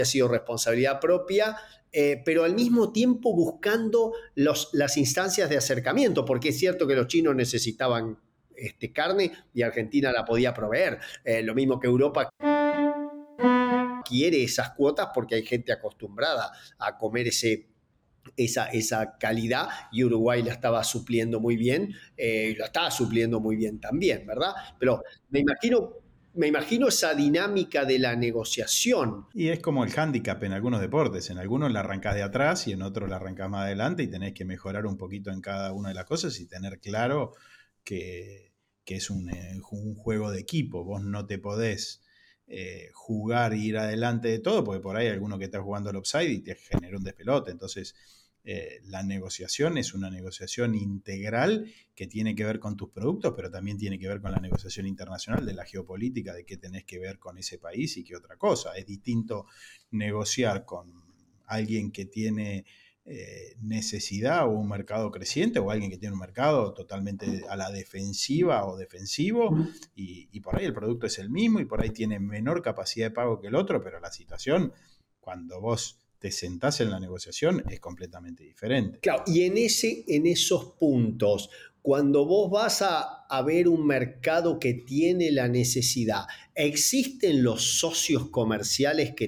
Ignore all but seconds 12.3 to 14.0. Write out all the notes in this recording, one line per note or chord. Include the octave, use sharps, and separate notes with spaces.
D4
B3